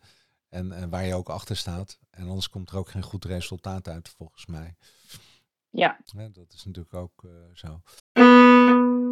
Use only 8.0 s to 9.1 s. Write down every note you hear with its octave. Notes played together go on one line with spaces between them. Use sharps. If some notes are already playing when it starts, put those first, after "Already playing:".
B3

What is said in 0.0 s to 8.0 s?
en, en, waar je ook achter staat. En anders komt er ook geen goed resultaat uit, volgens mij. Ja. dat is natuurlijk ook uh, zo.